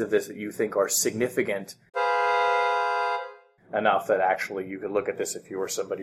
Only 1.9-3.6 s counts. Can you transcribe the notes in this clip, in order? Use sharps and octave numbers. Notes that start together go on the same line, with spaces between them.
G#4 B4 C5 F5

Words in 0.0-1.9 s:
of this that you think are significant